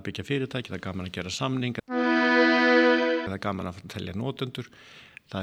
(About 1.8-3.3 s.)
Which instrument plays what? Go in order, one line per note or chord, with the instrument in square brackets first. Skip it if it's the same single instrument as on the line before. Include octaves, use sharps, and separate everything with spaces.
[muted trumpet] B3 [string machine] E4 B4 G6